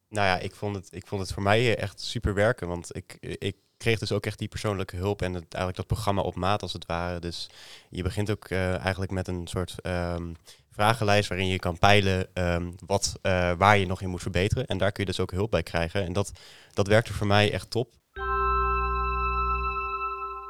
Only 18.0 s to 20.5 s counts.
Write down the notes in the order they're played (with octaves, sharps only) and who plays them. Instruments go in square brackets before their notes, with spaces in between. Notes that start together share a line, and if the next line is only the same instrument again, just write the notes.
[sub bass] B1 [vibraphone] G4 G5 C6 [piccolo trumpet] E6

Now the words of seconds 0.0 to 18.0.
nou ja, ik vond, het, ik vond het voor mij echt super werken. Want ik, ik kreeg dus ook echt die persoonlijke hulp en het, eigenlijk dat programma op maat als het ware. Dus je begint ook uh, eigenlijk met een soort um, vragenlijst waarin je kan peilen um, wat, uh, waar je nog in moet verbeteren. En daar kun je dus ook hulp bij krijgen. En dat, dat werkte voor mij echt top.